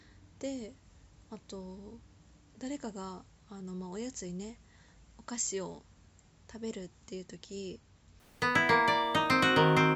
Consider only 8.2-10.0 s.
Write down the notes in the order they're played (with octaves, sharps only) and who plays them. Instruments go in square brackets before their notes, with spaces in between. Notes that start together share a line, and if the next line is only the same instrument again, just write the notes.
[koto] B3
E4
A#3
D5
D#4
C4
F#4
D#3
C4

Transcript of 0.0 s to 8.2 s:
であと誰かがあの、まあ、おやつにねお菓子を食べるっていう時、